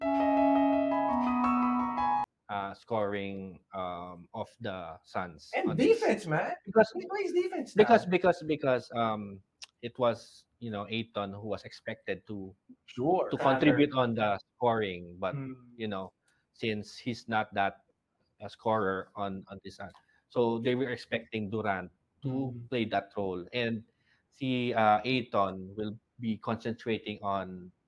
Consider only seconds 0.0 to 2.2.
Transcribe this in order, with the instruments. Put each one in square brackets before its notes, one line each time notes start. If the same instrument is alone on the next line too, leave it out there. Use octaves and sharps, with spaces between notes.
[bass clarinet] C#4 [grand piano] E5
[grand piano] D#5
E5
D#5
E5
G#5 B5
[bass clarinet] B3 [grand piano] A#5 C#6
[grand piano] B5 D#6
C#6 E6
B5 D#6
A#5 C#6
G#5 B5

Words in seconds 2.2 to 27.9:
uh scoring um of the Suns. and on this. defense, man. because He plays defense. now. because because because um it was you know Ayton who was expected to Sure. to Connor. contribute on the scoring but Hmm. you know since he's not that a scorer on on this side so they were expecting Durant to Mm. play that role and see uh Ayton will be concentrating on